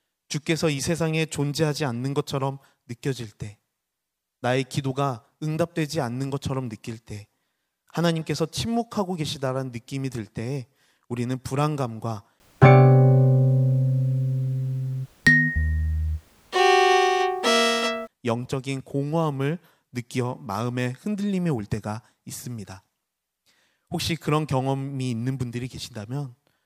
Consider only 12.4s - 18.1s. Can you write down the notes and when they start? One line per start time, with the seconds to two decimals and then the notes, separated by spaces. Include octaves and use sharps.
12.61 C3 B3 C#5 D5 C#7
15.27 D#3 B3 A#6
15.56 D#2
16.53 F#4 G4
17.43 A#3 E5